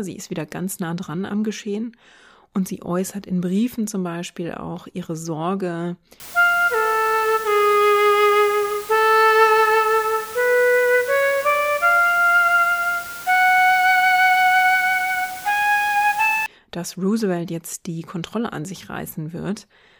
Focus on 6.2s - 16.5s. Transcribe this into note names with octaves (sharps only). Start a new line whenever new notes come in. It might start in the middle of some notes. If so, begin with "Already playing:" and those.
F5
B4
A4
A4
G#4
A4
B4
C#5
D5
F5
F#5
G#5
A5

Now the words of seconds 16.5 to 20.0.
dass Roosevelt jetzt die Kontrolle an sich reißen wird,